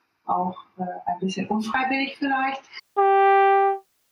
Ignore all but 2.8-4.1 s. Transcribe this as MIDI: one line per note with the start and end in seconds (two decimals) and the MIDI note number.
2.98 3.74 67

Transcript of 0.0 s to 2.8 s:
auch äh, ein bisschen unfreiwillig vielleicht.